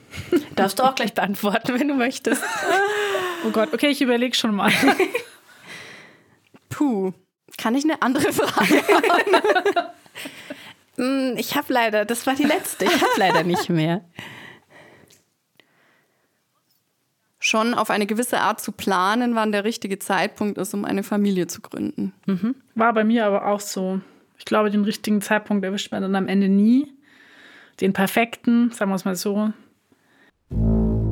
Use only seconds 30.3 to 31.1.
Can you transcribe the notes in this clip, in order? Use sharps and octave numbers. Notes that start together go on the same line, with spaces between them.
A1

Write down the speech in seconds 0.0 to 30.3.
Darfst du auch gleich beantworten, wenn du möchtest. Oh Gott, okay, ich überlege schon mal. Puh, kann ich eine andere Frage haben? Hm, ich habe leider, das war die letzte, ich habe leider nicht mehr. Schon auf eine gewisse Art zu planen, wann der richtige Zeitpunkt ist, um eine Familie zu gründen. Mhm. War bei mir aber auch so. Ich glaube, den richtigen Zeitpunkt erwischt man dann am Ende nie. Den perfekten, sagen wir es mal so.